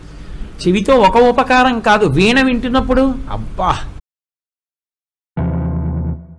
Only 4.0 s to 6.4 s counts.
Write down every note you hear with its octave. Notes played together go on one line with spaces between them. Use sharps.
D#2 C3 E3 F3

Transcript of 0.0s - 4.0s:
చెవితో ఒక ఉపకారం కాదు వీణ వింటున్నప్పుడు అబ్బా